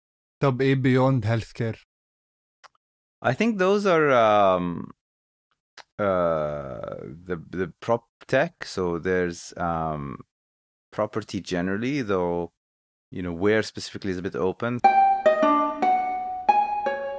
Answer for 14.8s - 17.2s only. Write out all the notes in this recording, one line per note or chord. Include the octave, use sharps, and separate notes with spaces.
G5
D#5
D4
F#5
G#5
C#5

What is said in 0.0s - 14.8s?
Top A beyond healthcare? I think those are um, uh, the the prop tech. So there's um, property generally, though you know where specifically is a bit open.